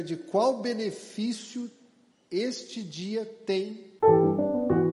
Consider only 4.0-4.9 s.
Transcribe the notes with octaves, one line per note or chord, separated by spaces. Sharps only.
A4
E3 G4
G2
D4
B3
E3 F#4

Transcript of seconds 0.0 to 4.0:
de qual benefício este dia tem